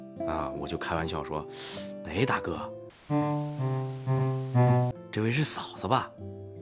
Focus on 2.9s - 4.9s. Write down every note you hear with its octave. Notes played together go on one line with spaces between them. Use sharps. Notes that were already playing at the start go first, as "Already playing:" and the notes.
D3
C3
C3
B2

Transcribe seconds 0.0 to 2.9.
啊，我就开玩笑说：“哎，大哥，